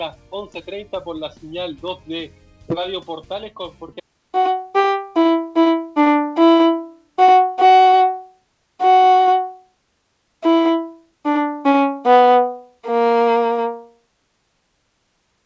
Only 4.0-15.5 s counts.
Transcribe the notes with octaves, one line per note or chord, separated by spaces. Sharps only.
F#4
G4
E4
E4
D4
E4
F#4
F#4
F#4
E4
D4
C#4
B3
A#3